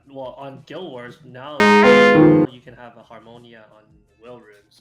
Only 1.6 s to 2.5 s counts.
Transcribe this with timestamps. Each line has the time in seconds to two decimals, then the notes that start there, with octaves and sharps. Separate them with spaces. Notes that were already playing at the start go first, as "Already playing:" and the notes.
Already playing: G#3 D#4
1.83 B3 F4
2.15 D#3
2.20 F3